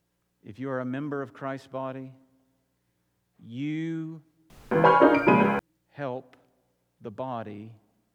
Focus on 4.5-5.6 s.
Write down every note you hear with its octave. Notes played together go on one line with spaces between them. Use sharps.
C#2 E3
C5 G#5 B5 C#6 F6 G6
D4 D#4 F4 A#4 C#5
D7
A#2 C#3 F3 G#3 B5 D#7
C#2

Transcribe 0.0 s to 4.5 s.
if you are a member of Christ's body, you